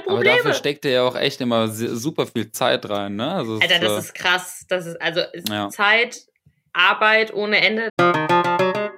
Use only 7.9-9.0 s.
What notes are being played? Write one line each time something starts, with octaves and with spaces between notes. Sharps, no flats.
F3
D#3
F3
F3
F#3
G#3